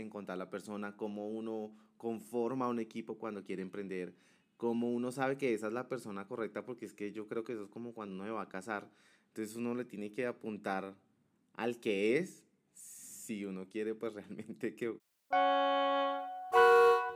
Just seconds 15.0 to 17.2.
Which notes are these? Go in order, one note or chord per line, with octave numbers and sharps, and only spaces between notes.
C#4 F#5
F#4 A#4 F#5 B5 F#6